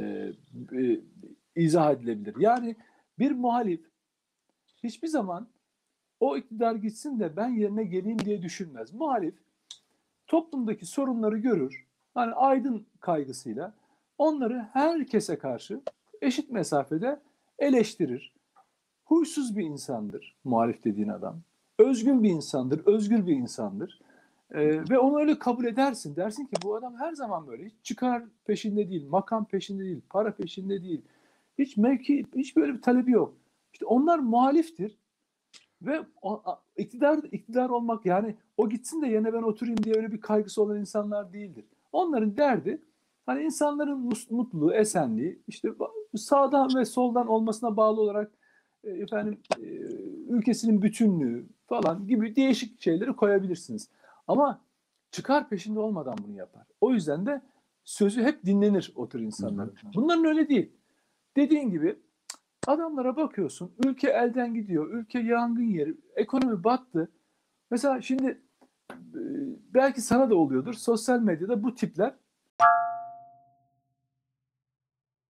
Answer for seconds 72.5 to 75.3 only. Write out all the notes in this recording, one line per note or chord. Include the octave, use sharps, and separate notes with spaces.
F5 A5 D6 E6 F6 G#6